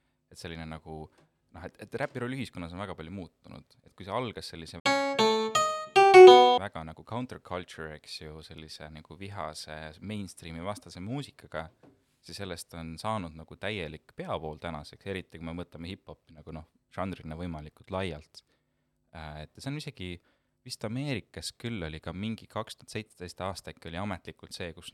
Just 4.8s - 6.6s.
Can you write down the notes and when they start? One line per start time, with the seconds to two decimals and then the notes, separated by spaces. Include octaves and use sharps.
4.86 C#4
5.19 A3
5.55 D#5
5.96 G4
6.14 F#4
6.27 B3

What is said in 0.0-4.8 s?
et selline nagu noh, et, et räpi roll ühiskonnas on väga palju muutunud, et kui see algas sellise